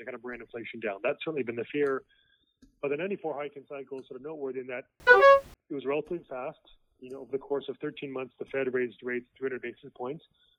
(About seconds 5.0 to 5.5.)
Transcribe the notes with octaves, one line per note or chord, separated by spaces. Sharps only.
B4
G4
C#5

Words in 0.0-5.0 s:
to kind of bring inflation down. That's certainly been the fear. But the 94 hiking cycle is sort of noteworthy in that